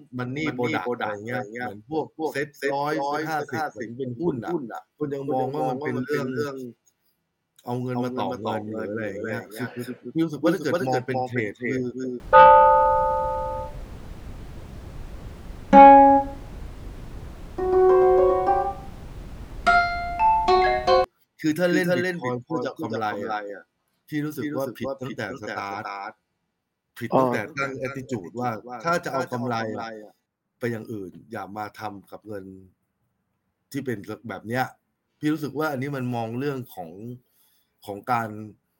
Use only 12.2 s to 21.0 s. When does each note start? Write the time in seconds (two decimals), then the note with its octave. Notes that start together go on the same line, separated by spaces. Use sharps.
12.33 C5 D5 A5 D#6 F#6
15.73 C#4
17.58 F#4
17.72 F#4
17.89 C5
18.02 F#5
18.18 C#5
18.29 F#4
18.47 G4
19.67 F5 E6
20.19 A5
20.48 F#4
20.62 D#5 G#6 C7
20.87 F#4 C5 C6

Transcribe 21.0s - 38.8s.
คือคือถ้าเล่นเล่นบิตคอยน์เพื่อจะกำไรอะที่รู้สึกว่าผิดตั้งแต่สตาร์ทผิดตั้งแต่ตั้งแอตติจูดว่าถ้าจะเอากำไรอะไปอย่างอื่น อย่ามาทำกับเงินที่เป็นแบบเนี้ยพี่รู้สึกว่าอันนี้มันมองเรื่องของของการ